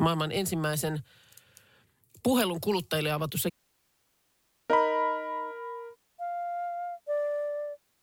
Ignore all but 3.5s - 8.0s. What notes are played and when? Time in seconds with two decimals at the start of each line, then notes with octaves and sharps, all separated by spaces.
4.70 D#4 A#4 D#5 B5
6.19 F5
7.07 D5